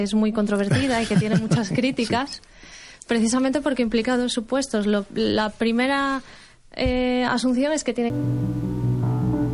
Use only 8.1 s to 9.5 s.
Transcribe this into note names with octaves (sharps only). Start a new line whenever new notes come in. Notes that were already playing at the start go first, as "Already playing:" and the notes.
Already playing: B2 B3 D4
B1
B1
F#3
B2
B1
B1
D4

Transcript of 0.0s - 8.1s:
es muy controvertida y que tiene muchas críticas, precisamente porque implica dos supuestos. Lo- la primera eh, asunción es que tiene